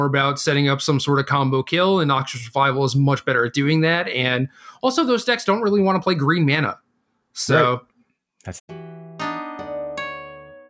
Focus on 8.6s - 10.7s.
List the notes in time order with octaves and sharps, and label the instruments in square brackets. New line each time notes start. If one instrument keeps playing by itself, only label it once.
[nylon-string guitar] E3 F#4 G4
[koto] B3 D4 D#4
[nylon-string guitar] D2 D5 F#5
[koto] C#5